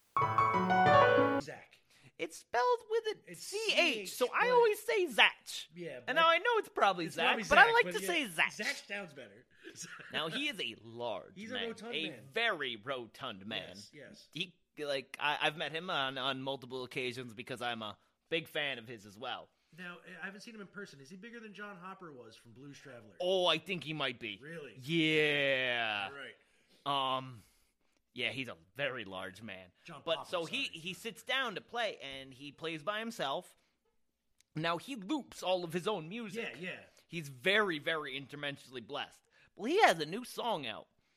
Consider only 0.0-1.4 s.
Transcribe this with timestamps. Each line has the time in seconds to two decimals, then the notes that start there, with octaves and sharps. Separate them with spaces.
0.17 C#6
0.21 A2 B5
0.38 C#6
0.54 F#3 B5
0.70 F#5
0.86 A2 D5
0.94 C#5
1.01 B4
1.18 C#4